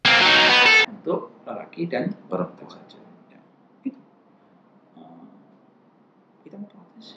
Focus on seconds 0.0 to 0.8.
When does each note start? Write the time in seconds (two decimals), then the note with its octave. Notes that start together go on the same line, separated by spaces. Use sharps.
0.05 A#3 C4
0.22 F#3 D#4
0.49 B3
0.66 A4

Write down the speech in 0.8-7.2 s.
untuk lelaki dan Perempuan. saja. Ya, gitu. Eh, kita mau protes,